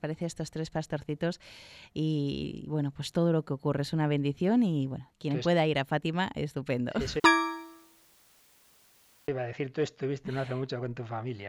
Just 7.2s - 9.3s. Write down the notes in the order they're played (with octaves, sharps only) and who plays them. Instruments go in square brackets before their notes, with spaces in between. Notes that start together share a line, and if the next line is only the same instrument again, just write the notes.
[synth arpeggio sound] E4 A#5 D6 G#6 D7